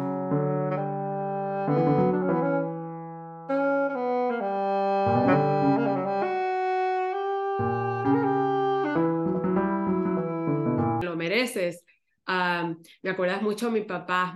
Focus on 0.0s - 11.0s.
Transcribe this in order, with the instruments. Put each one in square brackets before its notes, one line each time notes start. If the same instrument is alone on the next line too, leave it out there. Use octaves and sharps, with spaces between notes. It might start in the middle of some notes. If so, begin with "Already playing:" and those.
Already playing: [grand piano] C#3 [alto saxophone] F#3
[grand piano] D3
[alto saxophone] F#3
G3
[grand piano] D3 [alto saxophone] B3
[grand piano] E3
D3
F#3
[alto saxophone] D4
C#4
[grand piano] E3 [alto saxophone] B3
[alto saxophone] C#4
C#4
C#4
B3
A#3
G3
[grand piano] A#2
B2
C#3
[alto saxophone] F#3
[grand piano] D3 [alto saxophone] G3
[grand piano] C#3
[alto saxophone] A#3
G3
F#3
G3
F#4
G4
[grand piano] A#2
[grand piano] C#3 [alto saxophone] G4
[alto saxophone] A#4
G4
D4
[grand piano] E3 [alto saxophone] E4
[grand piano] F#3
E3
F#3
G3
F#3
F#3
E3
D3
B2
A#2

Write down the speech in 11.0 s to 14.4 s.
lo mereces. me acuerdas mucho a mi papá,